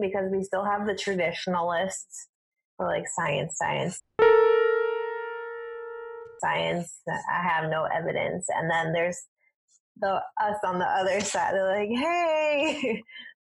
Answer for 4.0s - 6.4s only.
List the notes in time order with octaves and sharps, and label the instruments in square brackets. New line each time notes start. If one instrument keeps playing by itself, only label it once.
[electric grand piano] A4 A#4